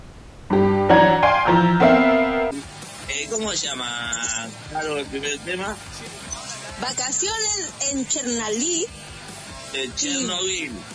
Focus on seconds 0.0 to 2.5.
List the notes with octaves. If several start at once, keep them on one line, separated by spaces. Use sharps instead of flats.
G2 G4
E3 F#3 D4 F#5 A#5 G#6
D5 F5 G5 G#5 C6
E3 F3 A#5 E6 G6
B3 C4 A#4 E5 F5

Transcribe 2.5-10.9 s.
Eh, ¿Cómo se llama, Caro, el primer tema? Vacaciones en Chernalí, En Chernobyl.